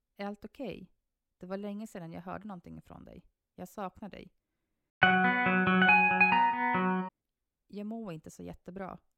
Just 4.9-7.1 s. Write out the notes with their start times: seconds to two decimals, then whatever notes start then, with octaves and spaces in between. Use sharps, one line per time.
5.03 F#3 F#5
5.24 B3
5.46 F#3
5.67 F#3
5.82 F#5
5.88 F#3 G#5
6.11 F#3
6.21 G#5
6.32 B3 A#5
6.53 B3
6.74 F#3